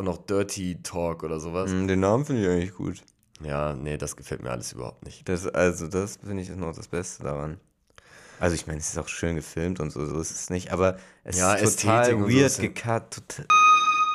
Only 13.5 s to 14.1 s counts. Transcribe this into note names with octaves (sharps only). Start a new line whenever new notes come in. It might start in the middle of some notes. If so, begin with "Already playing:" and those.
Already playing: D#6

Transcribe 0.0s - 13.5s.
auch noch Dirty Talk oder sowas. mm, den Namen finde ich eigentlich gut. Ja, nee, das gefällt mir alles überhaupt nicht. Das, also, das finde ich ist noch das Beste daran. Also, ich meine, es ist auch schön gefilmt und so, so ist es nicht, aber es Ja, ist total Ästhetik so weird ja- gecut, tot,